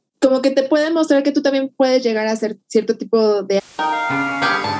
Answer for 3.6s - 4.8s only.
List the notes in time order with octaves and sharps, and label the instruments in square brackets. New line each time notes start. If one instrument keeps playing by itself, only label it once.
[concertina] D#4 G5 [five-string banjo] A#4
[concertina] F5
[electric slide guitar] C#3 B3 D4
C#4
[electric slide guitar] D3 G3 B3 [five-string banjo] G4 G#4 B4
[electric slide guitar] G#2 D3 [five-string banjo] A5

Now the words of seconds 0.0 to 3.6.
como que te puede mostrar que tú también puedes llegar a hacer cierto tipo de